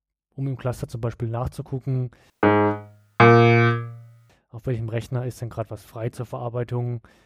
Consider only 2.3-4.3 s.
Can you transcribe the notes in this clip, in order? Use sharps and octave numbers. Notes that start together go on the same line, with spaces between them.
G#2
A#2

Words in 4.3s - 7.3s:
auf welchem Rechner ist denn gerade was frei zur Verarbeitung,